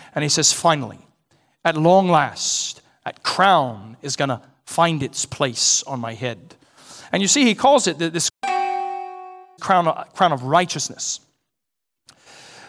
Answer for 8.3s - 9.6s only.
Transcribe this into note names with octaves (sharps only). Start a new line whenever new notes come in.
F#4 G5